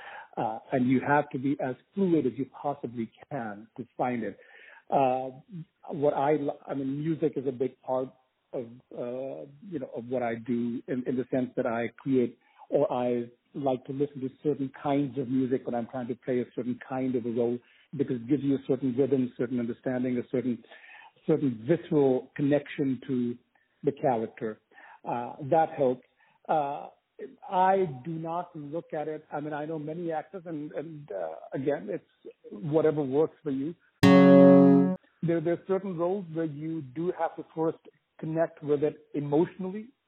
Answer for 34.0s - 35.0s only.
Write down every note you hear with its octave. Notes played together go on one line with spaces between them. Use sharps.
C#3 F#3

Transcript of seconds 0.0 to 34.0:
uh, and you have to be as fluid as you possibly can to find it. Uh, what I I mean, music is a big part of uh, you know of what I do in, in the sense that I create or I like to listen to certain kinds of music when I'm trying to play a certain kind of a role because it gives you a certain rhythm, certain understanding, a certain certain visceral connection to the character. Uh, that helps. Uh, I do not look at it. I mean, I know many actors, and, and uh, again, it's whatever works for you.